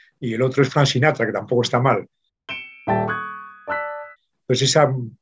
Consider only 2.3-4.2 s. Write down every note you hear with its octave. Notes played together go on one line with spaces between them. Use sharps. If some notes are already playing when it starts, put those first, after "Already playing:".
C#7 D7 E7 G7
D#1 G3 E5 G5 A5 A6
C#6 D#6 F#6 G#6
D5 A5 E6 F#6 B6